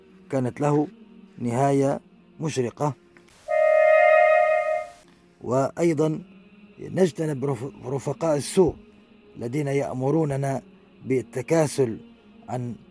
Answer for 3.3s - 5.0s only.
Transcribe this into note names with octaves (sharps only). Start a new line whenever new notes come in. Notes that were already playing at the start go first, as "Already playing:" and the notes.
D5 D#5 F5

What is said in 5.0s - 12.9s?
وأيضا نجتنب رفقاء السوء الذين يأمروننا بالتكاسل عن